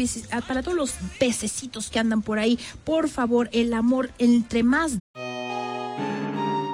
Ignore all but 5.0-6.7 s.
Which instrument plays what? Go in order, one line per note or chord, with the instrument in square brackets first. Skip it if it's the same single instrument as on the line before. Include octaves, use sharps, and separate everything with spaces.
[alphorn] B2 [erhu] D#5
[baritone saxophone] G#4
[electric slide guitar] D3 G#3 C#4 [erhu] A5
[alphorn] G4 [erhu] A#5